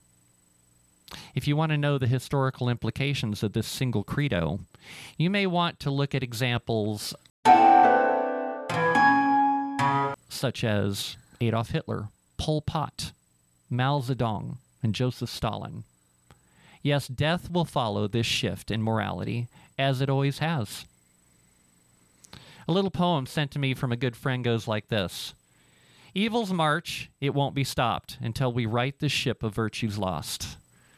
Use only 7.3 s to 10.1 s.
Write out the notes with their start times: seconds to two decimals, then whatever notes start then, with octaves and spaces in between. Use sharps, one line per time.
7.45 C4 D4 E4 A4 F#5 A5
7.83 B4 C#5 E5
8.69 E3 F3
8.95 C#4 G#5
9.79 C#3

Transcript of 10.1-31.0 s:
such as Adolf Hitler, Pol Pot, Mao Zedong, and Joseph Stalin. Yes, death will follow this shift in morality, as it always has. A little poem sent to me from a good friend goes like this Evil's march, it won't be stopped until we right the ship of virtues lost.